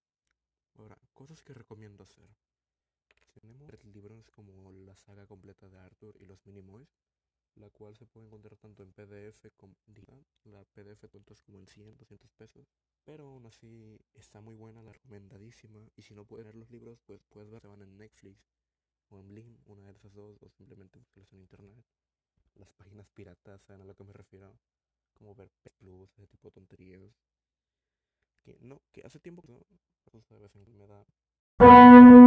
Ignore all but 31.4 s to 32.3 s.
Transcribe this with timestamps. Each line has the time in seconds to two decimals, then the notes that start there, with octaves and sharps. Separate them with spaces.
31.62 B3